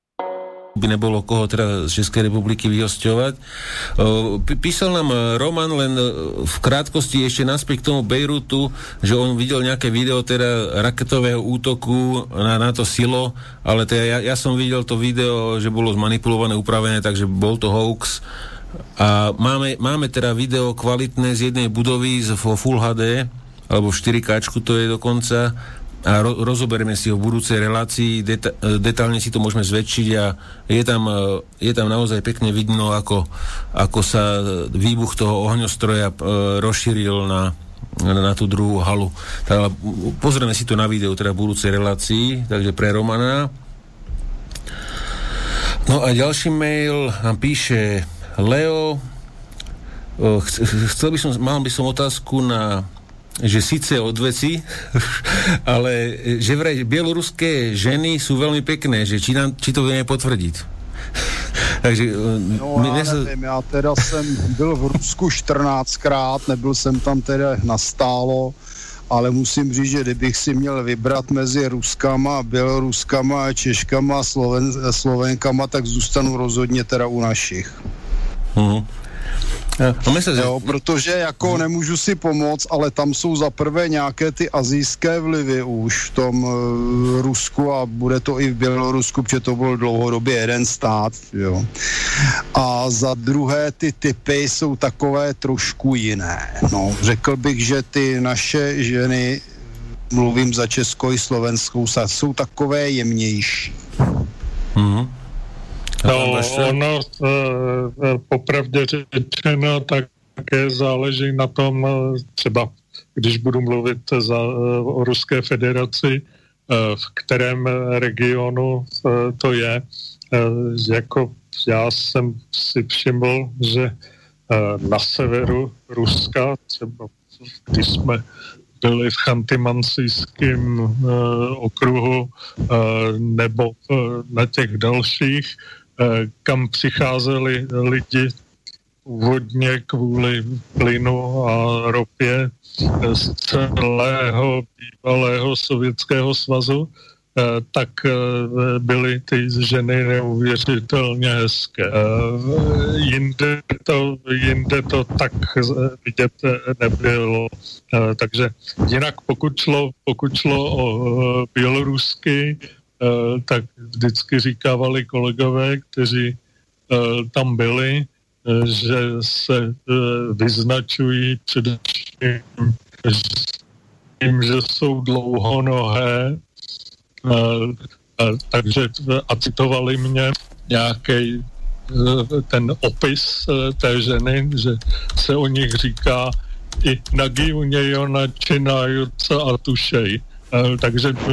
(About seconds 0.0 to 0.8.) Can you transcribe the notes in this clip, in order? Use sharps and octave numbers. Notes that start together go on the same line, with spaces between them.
F#3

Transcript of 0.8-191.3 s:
by nebolo koho teda z Českej republiky vyhosťovať. E, písal nám e, Roman len v krátkosti ešte naspäť k tomu Bejrutu, že on videl nejaké video teda raketového útoku na, na to silo, ale teda ja, ja som videl to video, že bolo zmanipulované, upravené, takže bol to hoax. A máme, máme teda video kvalitné z jednej budovy z Full HD, alebo v 4K to je dokonca a ro- rozoberieme si ho v budúcej relácii, deta- detálne si to môžeme zväčšiť a je tam, e, je tam naozaj pekne vidno, ako, ako sa výbuch toho ohňostroja e, rozšíril na, na tú druhú halu. Tak, pozrieme si to na videu teda v budúcej relácii, takže pre Romana. No a ďalší mail nám píše Leo, chcel by som, mal by som otázku na že síce od veci, ale že vraj bieloruské ženy sú veľmi pekné, že či, nám, či to vieme potvrdiť. Takže, eh, no já se... nevím, já teda jsem byl v Rusku 14krát, nebyl jsem tam teda nastálo, ale musím říct, že kdybych si měl vybrat mezi Ruskama, Běloruskama, Češkama, Sloven, Slovenkama, tak zůstanu rozhodně teda u našich. Uh-huh. No, se, jo, protože jako hmm. nemůžu si pomoct, ale tam jsou za prvé nějaké ty azijské vlivy už v tom uh, Rusku a bude to i v Bělorusku, protože to byl dlouhodobě jeden stát, jo. A za druhé ty typy jsou takové trošku jiné. No, řekl bych, že ty naše ženy, mluvím za Českou i Slovenskou, jsou takové jemnější. Mm-hmm. No, ono uh, popravdě řečeno také záleží na tom, třeba když budu mluvit za, o Ruské federaci, v kterém regionu to je. Jako já jsem si všiml, že na severu Ruska, třeba když jsme byli v Chantymansijském okruhu nebo na těch dalších, Eh, kam přicházeli lidi původně kvůli plynu a ropě z celého bývalého sovětského svazu, eh, tak eh, byly ty ženy neuvěřitelně hezké. Jinde to, jinde to tak vidět nebylo. Takže jinak pokud šlo, pokud šlo o bělorusky, Eh, tak vždycky říkávali kolegové, kteří eh, tam byli, eh, že se vyznačují především tím, že jsou dlouhonohé, takže a citovali mě nějaký ten opis té ženy, že se o nich říká i nagi u něj ona činajuca a tušej. Eh, takže